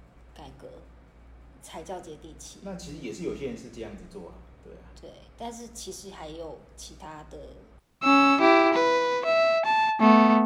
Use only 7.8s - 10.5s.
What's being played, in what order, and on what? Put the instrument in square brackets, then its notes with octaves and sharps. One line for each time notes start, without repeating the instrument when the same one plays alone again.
[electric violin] C#4 E6
E4 G4
B4
E5
A5
A3 B3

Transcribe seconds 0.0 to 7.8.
改革才叫接地气。那其实也是有些人是这样子做啊，对啊。对，但是其实还有其他的，